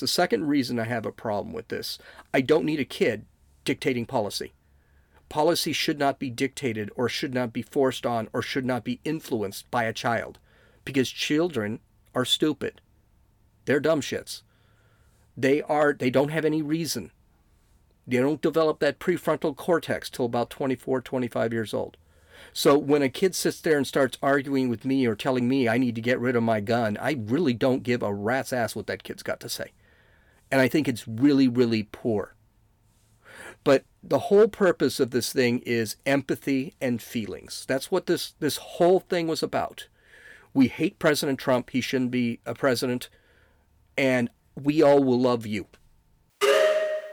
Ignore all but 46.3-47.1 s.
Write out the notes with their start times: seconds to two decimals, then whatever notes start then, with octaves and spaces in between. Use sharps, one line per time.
46.42 G#4
46.47 C#5
46.52 D#5